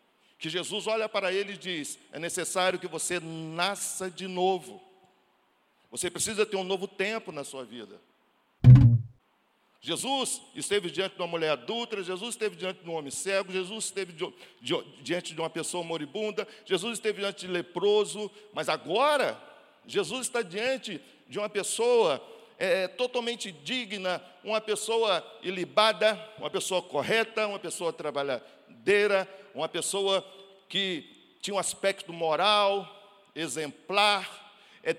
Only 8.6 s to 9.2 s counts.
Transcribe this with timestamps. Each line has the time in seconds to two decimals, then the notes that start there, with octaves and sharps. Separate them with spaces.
8.64 B2
8.70 G3
8.75 C#4
8.81 A#2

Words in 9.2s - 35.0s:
Jesus esteve diante de uma mulher adulta, Jesus esteve diante de um homem cego, Jesus esteve diante de uma pessoa moribunda, Jesus esteve diante de leproso, mas agora Jesus está diante de uma pessoa é, totalmente digna, uma pessoa ilibada, uma pessoa correta, uma pessoa trabalhadeira, uma pessoa que tinha um aspecto moral, exemplar,